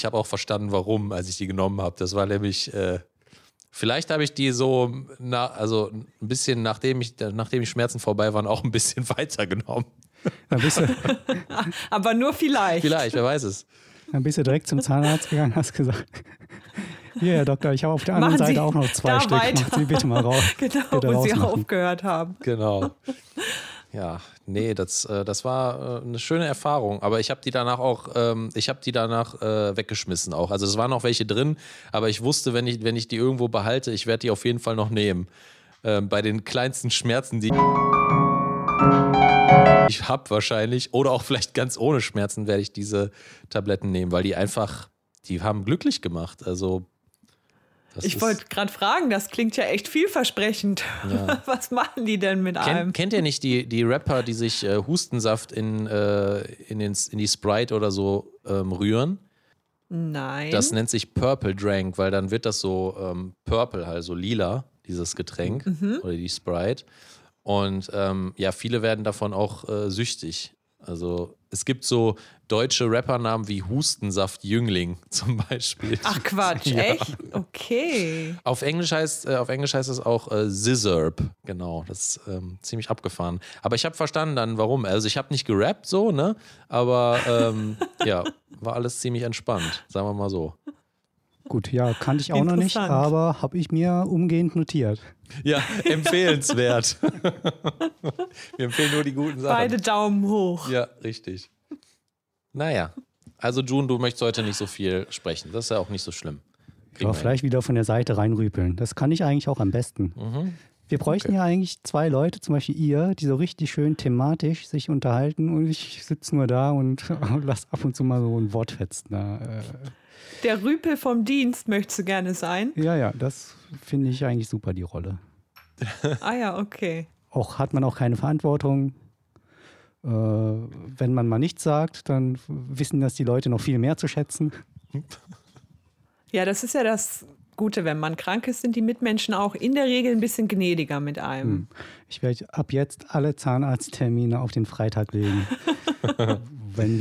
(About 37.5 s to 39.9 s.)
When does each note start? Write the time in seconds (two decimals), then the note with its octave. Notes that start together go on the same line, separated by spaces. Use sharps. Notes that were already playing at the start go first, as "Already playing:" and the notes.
Already playing: E2 C#3 F#3
37.58 B5
37.75 C#6
37.93 D6
38.10 E2 C#3 F#3 C#6
38.68 D6
38.79 D2 C#3 F#3 C#4 E6
39.14 G5
39.22 F#5
39.29 G5
39.48 D2 C#3 F#3 C#4 F#5
39.66 E5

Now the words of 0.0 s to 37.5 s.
habe auch verstanden, warum, als ich die genommen habe. Das war nämlich äh, Vielleicht habe ich die so, na, also ein bisschen nachdem ich, nachdem die Schmerzen vorbei waren, auch ein bisschen bist, du, Aber nur vielleicht. Vielleicht, wer weiß es. dann bist du direkt zum Zahnarzt gegangen hast gesagt, hier, Herr Doktor, ich habe auf der anderen Machen Seite Sie auch noch zwei Stück. weiter. Machen Sie bitte mal raus. Genau, wo sie rausmachen. aufgehört haben. Genau. Ja, nee, das, äh, das war äh, eine schöne Erfahrung. Aber ich habe die danach auch, ähm, ich habe die danach äh, weggeschmissen auch. Also es waren noch welche drin, aber ich wusste, wenn ich, wenn ich die irgendwo behalte, ich werde die auf jeden Fall noch nehmen. Ähm, bei den kleinsten Schmerzen, die